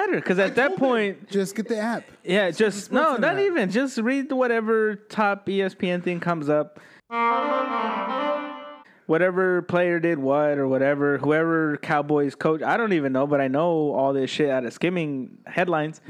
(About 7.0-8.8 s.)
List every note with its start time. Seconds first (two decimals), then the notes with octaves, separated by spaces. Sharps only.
7.12 A#3
7.31 C4
7.41 D4
7.51 C4
7.70 A#3
7.79 A3
7.89 G3
8.09 C4
8.18 D4